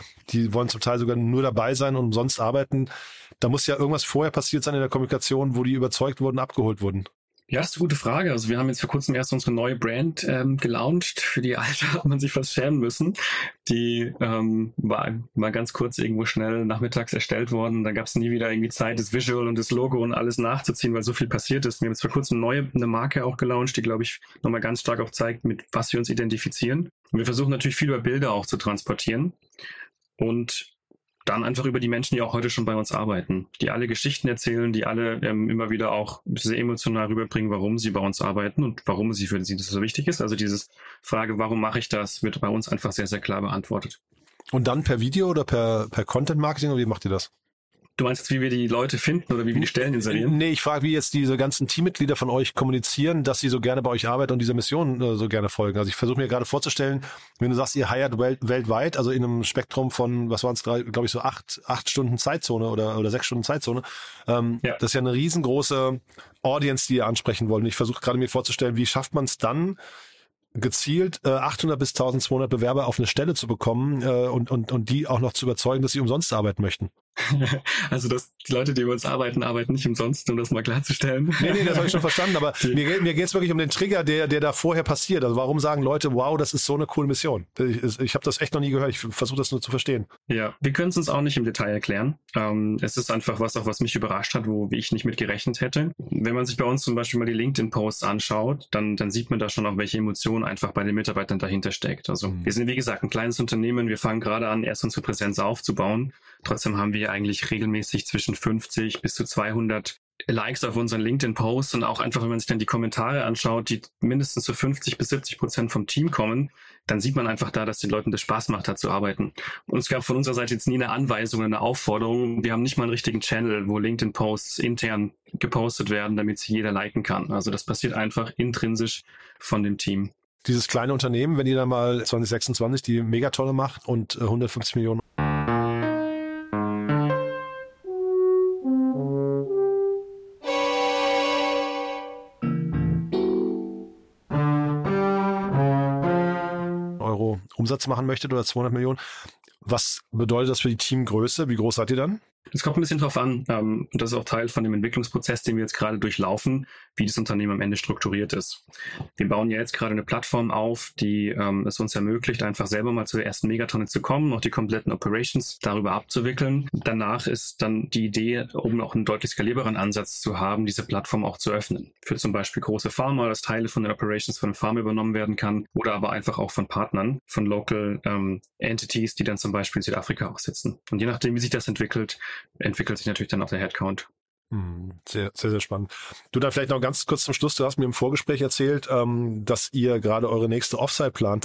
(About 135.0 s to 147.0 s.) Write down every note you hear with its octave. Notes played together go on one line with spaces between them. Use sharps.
D2
A#2
D#4
G#2
D3
C5
F#4
C4
C#3
G4
D4 B4 C#5 G5
C#3 E3 A#3 E6
D2 A2 C#3 E3 A#3
G3 B3 E4 F#4 G4 A4
D3
G3
C#3
F3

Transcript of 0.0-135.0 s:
die wollen zum Teil sogar nur dabei sein und umsonst arbeiten, da muss ja irgendwas vorher passiert sein in der Kommunikation, wo die überzeugt wurden, abgeholt wurden. Ja, das ist eine gute Frage. Also wir haben jetzt vor kurzem erst unsere neue Brand ähm, gelauncht. Für die alte hat man sich fast schämen müssen. Die ähm, war mal ganz kurz irgendwo schnell nachmittags erstellt worden. Da gab es nie wieder irgendwie Zeit, das Visual und das Logo und alles nachzuziehen, weil so viel passiert ist. Wir haben jetzt vor kurzem neue eine Marke auch gelauncht, die, glaube ich, nochmal ganz stark auch zeigt, mit was wir uns identifizieren. Und wir versuchen natürlich viel über Bilder auch zu transportieren. Und dann einfach über die Menschen, die auch heute schon bei uns arbeiten, die alle Geschichten erzählen, die alle ähm, immer wieder auch sehr emotional rüberbringen, warum sie bei uns arbeiten und warum sie für sie das so wichtig ist. Also dieses Frage, warum mache ich das, wird bei uns einfach sehr, sehr klar beantwortet. Und dann per Video oder per, per Content Marketing oder wie macht ihr das? Du meinst jetzt, wie wir die Leute finden oder wie wir die Stellen inserieren? Nee, ich frage, wie jetzt diese ganzen Teammitglieder von euch kommunizieren, dass sie so gerne bei euch arbeiten und dieser Mission äh, so gerne folgen. Also ich versuche mir gerade vorzustellen, wenn du sagst, ihr heiert welt weltweit, also in einem Spektrum von, was waren es, glaube ich, so acht, acht Stunden Zeitzone oder, oder sechs Stunden Zeitzone. Ähm, ja. Das ist ja eine riesengroße Audience, die ihr ansprechen wollt. Und ich versuche gerade mir vorzustellen, wie schafft man es dann, gezielt äh, 800 bis 1200 Bewerber auf eine Stelle zu bekommen äh, und, und, und die auch noch zu überzeugen, dass sie umsonst arbeiten möchten. Also dass die Leute, die bei uns arbeiten, arbeiten nicht umsonst, um das mal klarzustellen. Nee, nee, das habe ich schon verstanden, aber mir, mir geht es wirklich um den Trigger, der, der da vorher passiert. Also warum sagen Leute, wow, das ist so eine coole Mission? Ich, ich habe das echt noch nie gehört, ich versuche das nur zu verstehen. Ja, wir können es uns auch nicht im Detail erklären. Ähm, es ist einfach was, auch was mich überrascht hat, wo ich nicht mit gerechnet hätte. Wenn man sich bei uns zum Beispiel mal die LinkedIn-Posts anschaut, dann, dann sieht man da schon auch, welche Emotion einfach bei den Mitarbeitern dahinter steckt. Also mhm. wir sind, wie gesagt, ein kleines Unternehmen, wir fangen gerade an, erst unsere Präsenz aufzubauen. Trotzdem haben wir eigentlich regelmäßig zwischen 50 bis zu 200 Likes auf unseren LinkedIn-Posts und auch einfach, wenn man sich dann die Kommentare anschaut, die mindestens zu 50 bis 70 Prozent vom Team kommen, dann sieht man einfach da, dass den Leuten das Spaß macht, da zu arbeiten. Und es gab von unserer Seite jetzt nie eine Anweisung, eine Aufforderung. Wir haben nicht mal einen richtigen Channel, wo LinkedIn-Posts intern gepostet werden, damit sie jeder liken kann. Also das passiert einfach intrinsisch von dem Team dieses kleine Unternehmen, wenn ihr dann mal 2026 die Megatolle macht und 150 äh, Millionen